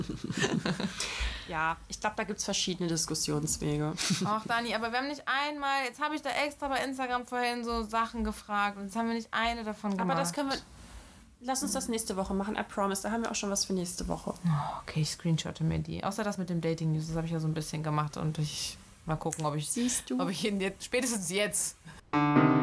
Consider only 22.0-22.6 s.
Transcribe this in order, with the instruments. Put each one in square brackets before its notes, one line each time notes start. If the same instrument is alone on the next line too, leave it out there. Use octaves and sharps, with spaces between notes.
[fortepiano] D3
C3 D#3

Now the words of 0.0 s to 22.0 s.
Ja, ich glaube, da gibt es verschiedene Diskussionswege. Ach, Dani, aber wir haben nicht einmal, jetzt habe ich da extra bei Instagram vorhin so Sachen gefragt und jetzt haben wir nicht eine davon gemacht. Aber das können wir. Lass uns das nächste Woche machen, I promise. Da haben wir auch schon was für nächste Woche. Oh, okay, ich screenshotte mir die. Außer das mit dem Dating News, das habe ich ja so ein bisschen gemacht und ich mal gucken, ob ich Siehst du? ob ich ihn jetzt spätestens jetzt